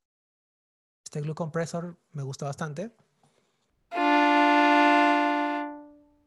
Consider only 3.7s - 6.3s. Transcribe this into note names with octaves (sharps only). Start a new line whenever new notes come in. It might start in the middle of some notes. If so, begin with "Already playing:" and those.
D4 F4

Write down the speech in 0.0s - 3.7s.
Este glue compressor me gusta bastante.